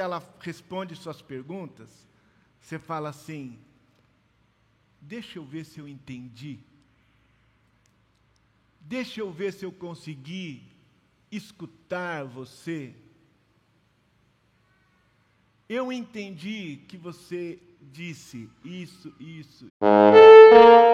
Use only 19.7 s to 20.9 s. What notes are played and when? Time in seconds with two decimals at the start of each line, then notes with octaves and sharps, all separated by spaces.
19.82 G#2
20.13 A4
20.51 A#3